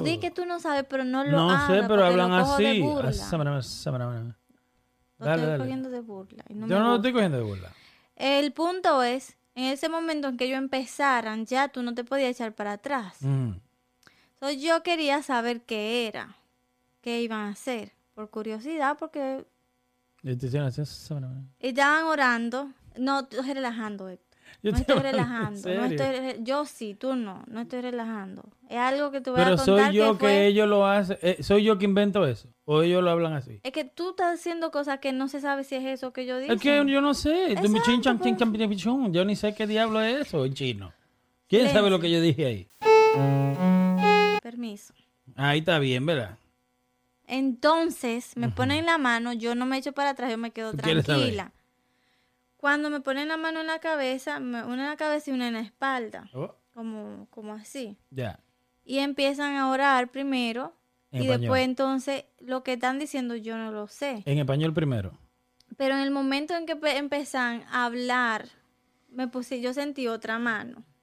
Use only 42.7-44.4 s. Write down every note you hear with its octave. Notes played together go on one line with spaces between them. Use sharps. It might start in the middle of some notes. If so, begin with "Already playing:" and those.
A4
C#3
F#3
G#4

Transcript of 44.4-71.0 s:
Permiso. Ahí está bien, ¿verdad? Entonces, me ponen la mano, yo no me echo para atrás, yo me quedo ¿Tú quieres tranquila. Cuando me ponen la mano en la cabeza, me- una en la cabeza y una en la espalda, Oh, como, como así. ya. Y empiezan a orar primero En y español. después entonces lo que están diciendo yo no lo sé. En español primero. Pero en el momento en que pe- empezan a hablar, me puse, yo sentí otra mano,